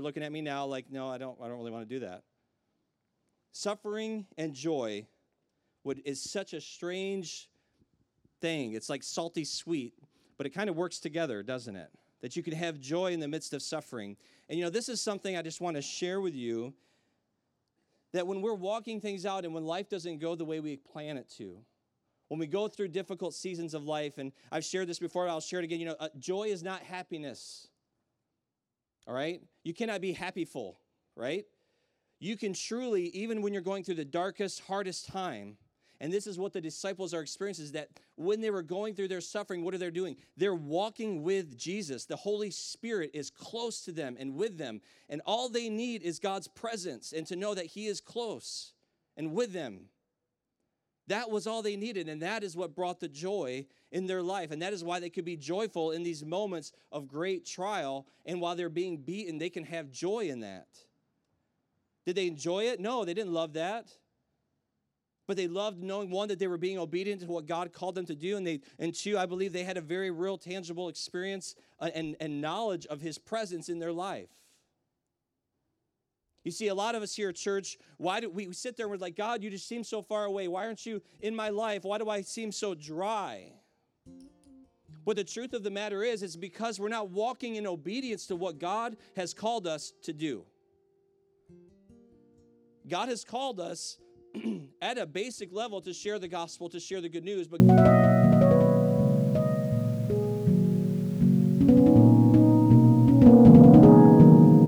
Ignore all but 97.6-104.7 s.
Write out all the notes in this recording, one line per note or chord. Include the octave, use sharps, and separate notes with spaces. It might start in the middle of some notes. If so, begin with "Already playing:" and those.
Already playing: B2 F#3 A#3
F#5
E5
D#5
E5
D#3 F#3 A#3
D#5
C#5
B4
C#5
C#3 G#3
D#5
A#2 A#3
G#4
D#3 F#3 A#3
C#3 F#3 A#3
C#4
B3
C#4
D#4
A#2 A#3
D#4
B2 A#3
C#4
B3
A#3
C#3 E3 G#3 A#3
B3
C#4
D#4
G#4
D#3 F#3 A#3